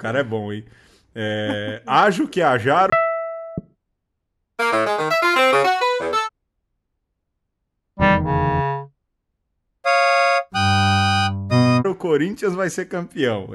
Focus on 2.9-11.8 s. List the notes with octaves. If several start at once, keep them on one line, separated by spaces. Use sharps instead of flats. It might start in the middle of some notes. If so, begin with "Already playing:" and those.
E5
A#3
A2
G#3
D#3
E5
F4
C4
C#3
F#4
B4
E2
A4
F1 E2 D#3 G3
C#3
C#5 F5 D#6
G2 G5 D#6 F#6
B2 D#5 D#6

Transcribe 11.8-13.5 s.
o Corinthians vai ser campeão,